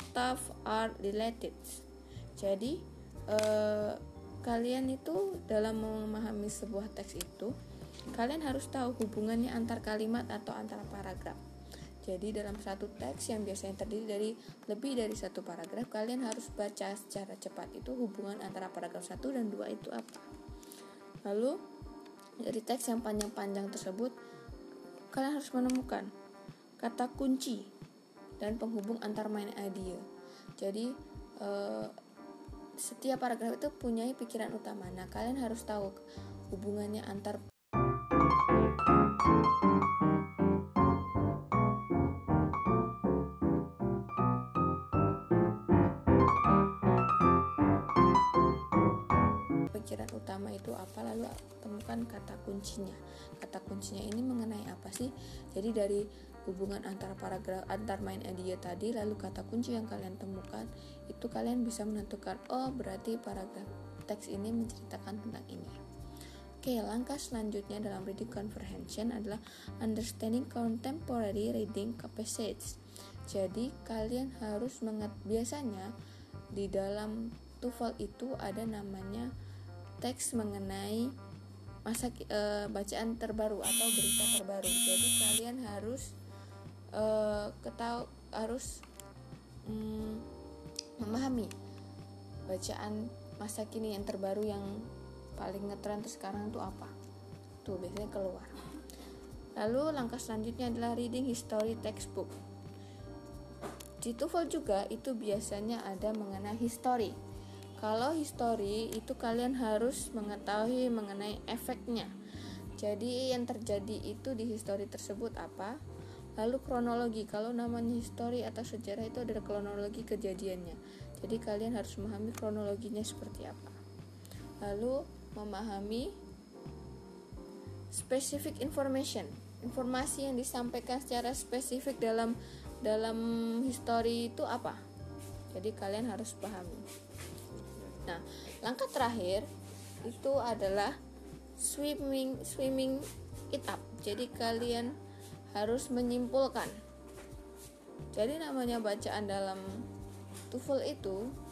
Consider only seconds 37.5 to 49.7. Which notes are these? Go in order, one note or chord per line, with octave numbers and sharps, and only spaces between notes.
C2 A#2 G3 D6
D2 C#3 E3 D6
C#6
C6
C#6
D2 C3 F3 A3
E6
D#2 C#3 F3 G#3 D#6
C#6
E2 C#3 E3 A3 C6
C6
F#2 D3 G3 C6
C#6
F#2 D#3 G3
F2 D3 G3
F1 D#2 C#3 F#3 C6
G#1 G2 D3
B1 B2 G#3 C#6
F1 D#2 C#3 F3
F1 D#2 D#3 G3
C#6
B1 A#2 F#3 A3 D6
D2 C#3 F#3 A3
E2 C#3 E3 G3
C2 A#2 G3
D6
B1 B2 F#3 D#6
F2 C3 D#3 D#6
G#1 G2 D#3 G3 E6
A#1 A2 F3 G#3
G#1 F#2 D3 F3
F1 E2 C3 E3 G3
C6
C#6
D6
D#2 D#3 G3 D#6
B1 B2 F#3
E6
D#6
F2 C3 F3 D6
G#1 G2 D3
C#6
C2 C3 F3 C6
B5
D2 C3 F3 C6
A#1 G#2 E3 G3 C#6
F#1 E2 B2 G#3 C#6
C#3 E3